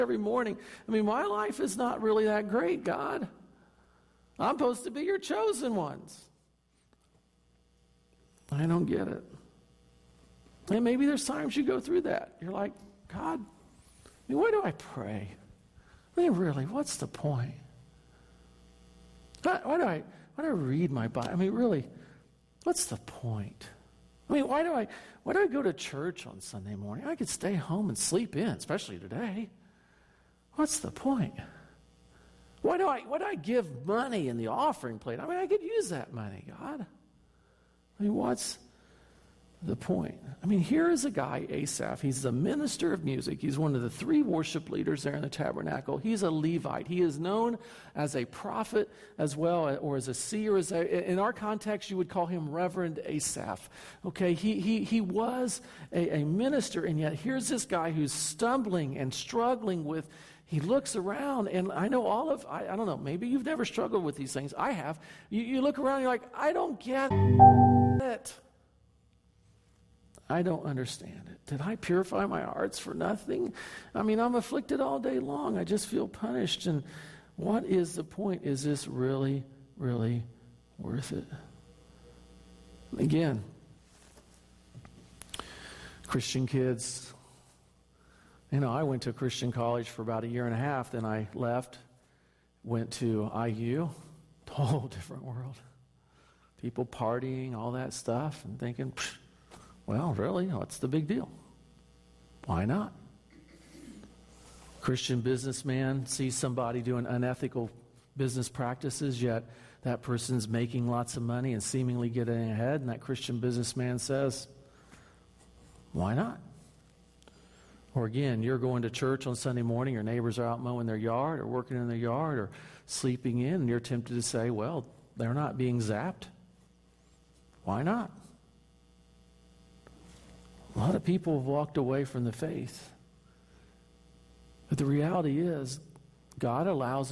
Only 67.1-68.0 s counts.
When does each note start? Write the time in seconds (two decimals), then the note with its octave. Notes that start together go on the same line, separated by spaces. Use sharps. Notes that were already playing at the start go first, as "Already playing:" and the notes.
Already playing: G2 D3 G3 A5
67.24 B2
67.39 G5
67.54 B3